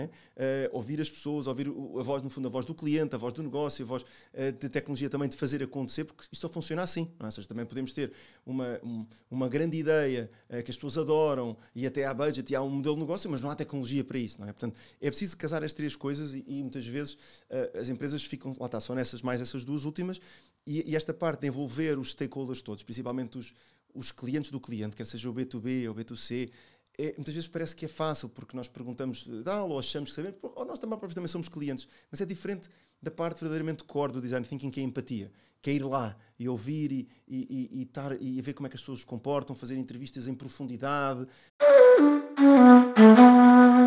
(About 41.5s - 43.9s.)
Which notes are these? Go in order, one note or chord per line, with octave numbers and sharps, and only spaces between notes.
D5
C#5
B4
D4
C#4
B3
A3
B3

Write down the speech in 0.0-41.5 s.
Uh, ouvir as pessoas, ouvir a voz, no fundo, a voz do cliente, a voz do negócio, a voz uh, de tecnologia também de fazer acontecer, porque isto só funciona assim, não é? Ou seja, também podemos ter uma, um, uma grande ideia uh, que as pessoas adoram e até há budget e há um modelo de negócio, mas não há tecnologia para isso, não é? Portanto, é preciso casar as três coisas e, e muitas vezes as empresas ficam, lá está, só nessas, mais essas duas últimas e, e esta parte de envolver os stakeholders todos, principalmente os, os clientes do cliente, quer seja o B2B ou o B2C, é, muitas vezes parece que é fácil, porque nós perguntamos tal, ou achamos que sabemos, ou nós também, também somos clientes, mas é diferente da parte verdadeiramente core do design thinking, que é a empatia, que é ir lá e ouvir e, e, e, tar, e ver como é que as pessoas se comportam, fazer entrevistas em profundidade,